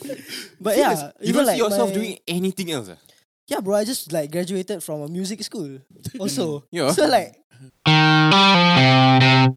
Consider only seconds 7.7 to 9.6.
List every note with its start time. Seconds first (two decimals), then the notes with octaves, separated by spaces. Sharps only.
7.87 D#3
8.31 G3
8.54 F3
8.76 C3
9.21 C3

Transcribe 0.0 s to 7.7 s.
but yeah, You even don't see like yourself my- doing anything else? ah? Yeah, bro. I just like graduated from a music school. Also, Yeah. so like,